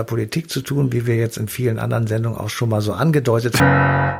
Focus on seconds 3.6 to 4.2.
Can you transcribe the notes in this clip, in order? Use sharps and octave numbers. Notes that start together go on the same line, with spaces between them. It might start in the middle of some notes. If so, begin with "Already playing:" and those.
Already playing: F#1 F#2 C#3 B3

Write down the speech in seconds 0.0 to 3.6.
Politik zu tun, wie wir jetzt in vielen anderen Sendungen auch schon mal so angedeutet